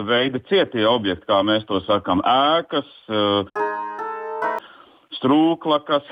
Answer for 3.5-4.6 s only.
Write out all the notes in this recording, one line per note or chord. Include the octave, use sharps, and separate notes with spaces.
G#3 D#4 G#4
A4
A3 D#4 B4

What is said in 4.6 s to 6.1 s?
Strūklakas,